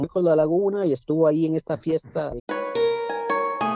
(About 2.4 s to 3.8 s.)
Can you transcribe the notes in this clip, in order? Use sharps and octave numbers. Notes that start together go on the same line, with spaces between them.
B4 C#5
A#4
G#5
C#5
A3 G#4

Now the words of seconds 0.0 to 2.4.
Marcos de la Laguna y estuvo ahí en esta fiesta de